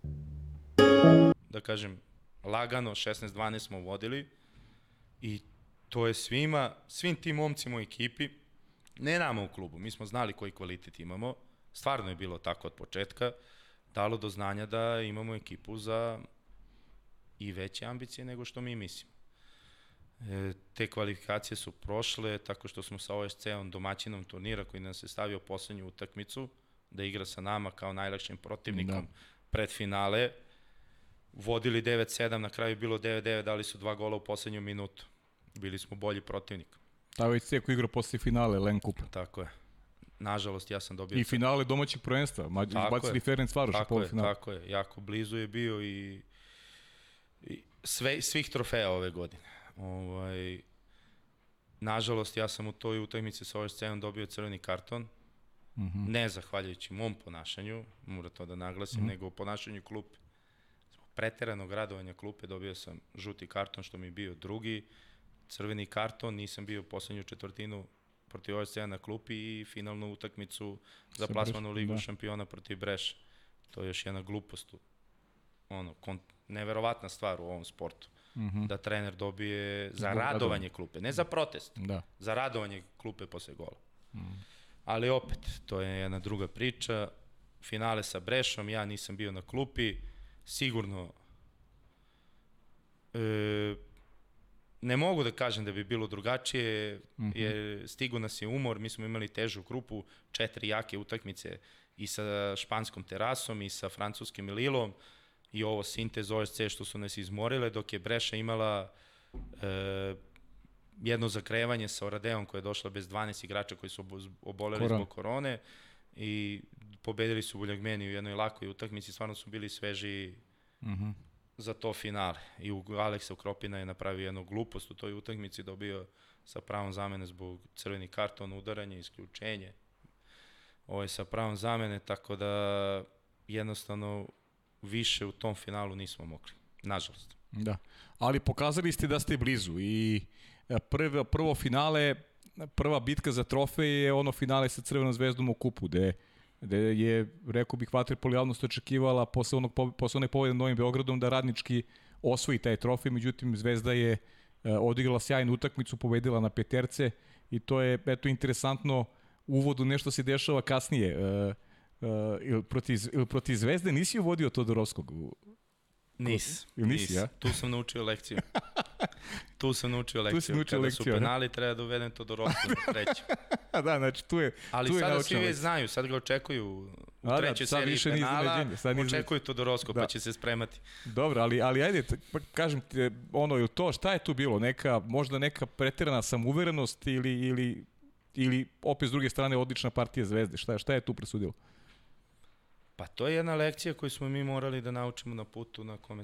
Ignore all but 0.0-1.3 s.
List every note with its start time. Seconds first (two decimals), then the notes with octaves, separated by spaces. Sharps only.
0.04 D2
0.78 C#4 G#4 G#5
1.04 E3 D#5